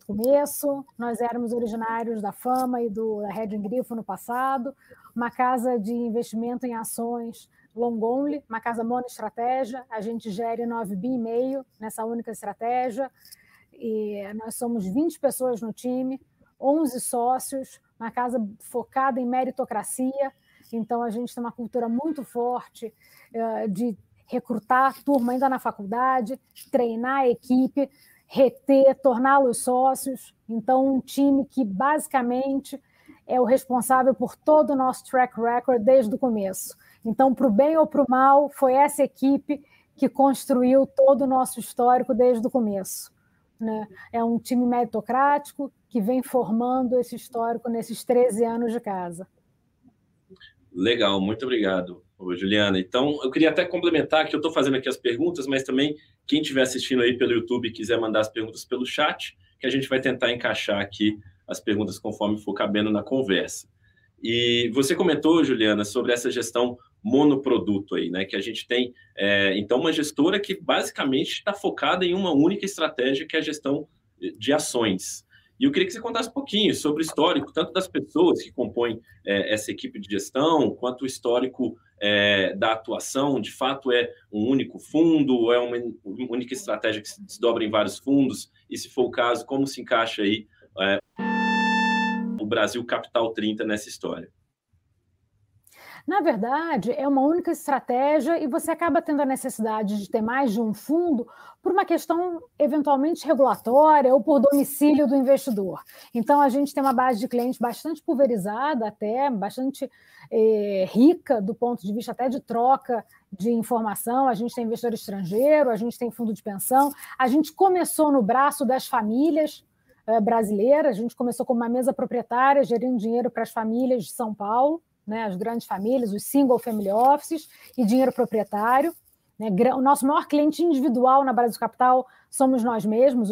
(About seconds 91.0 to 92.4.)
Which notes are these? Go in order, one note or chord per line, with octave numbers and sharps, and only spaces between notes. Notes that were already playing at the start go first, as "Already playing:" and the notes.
G3 A#3 A5